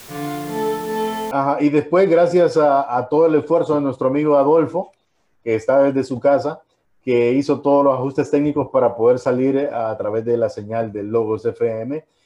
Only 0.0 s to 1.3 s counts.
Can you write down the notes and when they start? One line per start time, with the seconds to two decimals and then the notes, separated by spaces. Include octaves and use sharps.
0.09 D3 F3 F4
0.47 F3 A3 A4
0.85 A3 C4 A4